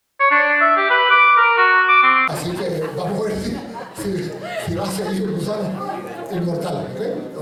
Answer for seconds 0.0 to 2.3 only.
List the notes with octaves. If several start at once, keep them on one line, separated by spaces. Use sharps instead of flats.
C#5
D4
E5
G4
B4
D6
A#4
F#4
D6
C4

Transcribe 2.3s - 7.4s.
Así que vamos a ver si, si va a seguir el gusano inmortal. ¿Ok?